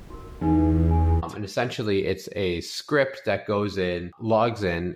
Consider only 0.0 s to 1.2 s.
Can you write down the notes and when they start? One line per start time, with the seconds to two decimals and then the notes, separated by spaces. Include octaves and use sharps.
0.10 F#4 A#4
0.41 E2 D#4 B4 G#5
0.91 G#5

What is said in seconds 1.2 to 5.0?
Um, and essentially, it's a script that goes in, logs in.